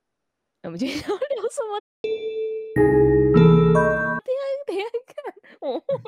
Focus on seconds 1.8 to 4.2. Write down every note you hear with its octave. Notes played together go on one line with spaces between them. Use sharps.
A4
C2 D#4 E4 G#4 A#6
E3 A#3 A4 A5 E6
D#5 B5 C#6 G6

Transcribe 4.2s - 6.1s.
天天看，我忘